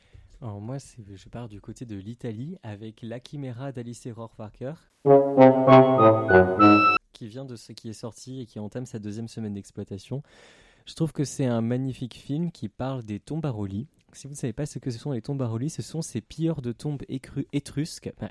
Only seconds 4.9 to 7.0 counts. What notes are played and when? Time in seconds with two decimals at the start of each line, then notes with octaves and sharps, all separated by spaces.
5.06 C#3
5.37 C3
5.67 C3 C#6
5.98 A2 D#6
6.28 F#2 F#6
6.59 G#2 E6